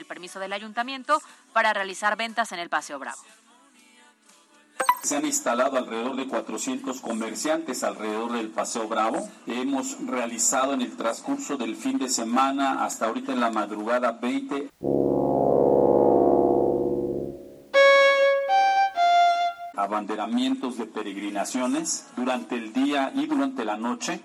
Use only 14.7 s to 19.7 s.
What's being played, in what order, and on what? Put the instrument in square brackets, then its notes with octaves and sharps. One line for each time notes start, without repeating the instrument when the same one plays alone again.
[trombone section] G#1 C#2
[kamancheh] C#5
G5
F5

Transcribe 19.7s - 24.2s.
abanderamientos de peregrinaciones durante el día y durante la noche.